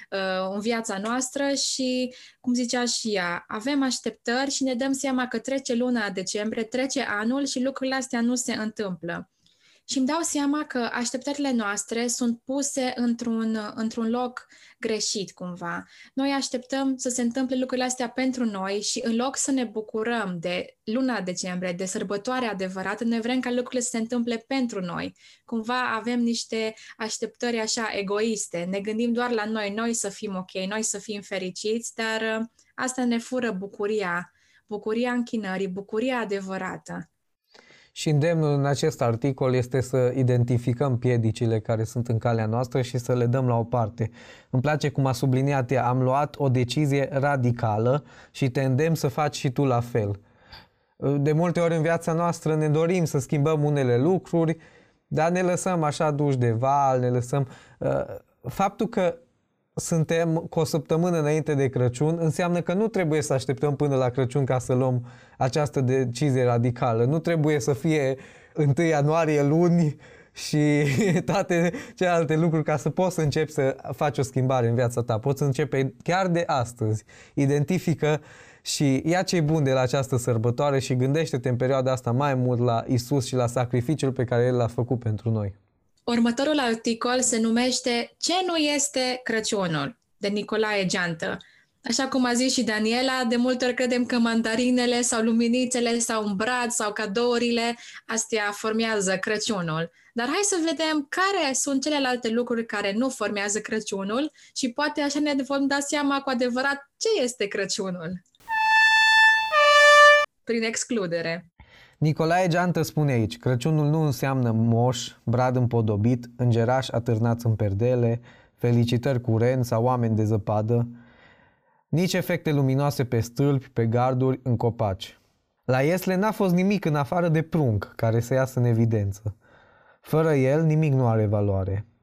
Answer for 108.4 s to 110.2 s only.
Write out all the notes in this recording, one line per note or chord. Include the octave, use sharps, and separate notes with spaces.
A5
D5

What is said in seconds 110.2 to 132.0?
prin excludere. Nicolae Geantă spune aici, Crăciunul nu înseamnă moș, brad împodobit, îngeraș atârnați în perdele, felicitări cu ren sau oameni de zăpadă, nici efecte luminoase pe stâlpi, pe garduri, în copaci. La Iesle n-a fost nimic în afară de prunc care să iasă în evidență. Fără el, nimic nu are valoare.